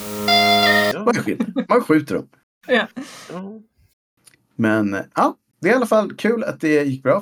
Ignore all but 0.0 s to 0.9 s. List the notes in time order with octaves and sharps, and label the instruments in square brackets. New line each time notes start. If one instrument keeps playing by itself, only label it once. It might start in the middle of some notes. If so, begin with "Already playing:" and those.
Already playing: [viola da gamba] G#2
[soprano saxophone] F5
F5
D#5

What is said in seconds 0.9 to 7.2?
Ja. Vad är skillnaden? Man skjuter dem. Ja. Ja. Men äh, ja, det är i alla fall kul att det gick bra.